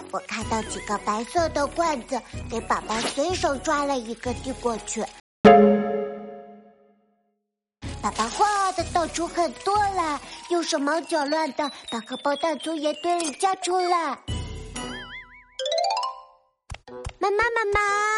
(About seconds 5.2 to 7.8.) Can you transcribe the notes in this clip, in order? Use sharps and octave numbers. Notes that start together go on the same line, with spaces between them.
G#3 G#4 A4 C#5 F5